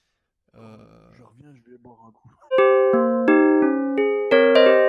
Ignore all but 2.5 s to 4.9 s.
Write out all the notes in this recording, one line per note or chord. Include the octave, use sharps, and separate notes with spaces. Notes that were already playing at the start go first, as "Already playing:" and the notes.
Already playing: C5
G4
A#3
D#4 G4
C#4
G#4
C4 A#4 C#5
C5 D#5
G4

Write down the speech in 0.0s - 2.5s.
Euh, Je reviens, je vais boire un coup.